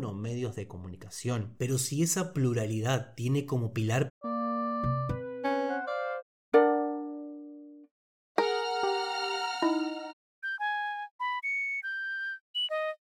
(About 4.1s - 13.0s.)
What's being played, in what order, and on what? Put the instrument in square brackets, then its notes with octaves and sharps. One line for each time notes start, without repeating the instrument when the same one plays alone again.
[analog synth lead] A#3 [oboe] D5
[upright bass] C3
[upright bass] C4 [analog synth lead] B4
[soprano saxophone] C#4
[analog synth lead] C5 [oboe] F#5
[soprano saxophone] D5 [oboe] F5
[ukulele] D4 A#4 D5 F#5
[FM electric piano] G#4 [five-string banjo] A#4 [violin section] F#5 A#5 F6
[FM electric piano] G4
[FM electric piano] D#4 [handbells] E4
[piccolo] G6
G#5
B5
C#7
G6
F#7
D#5